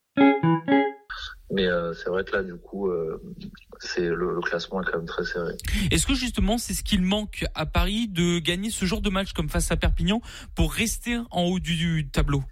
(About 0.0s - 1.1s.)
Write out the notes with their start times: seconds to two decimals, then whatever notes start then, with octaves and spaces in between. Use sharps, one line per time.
0.17 C#4 G#4
0.43 E3
0.68 C#4 G#4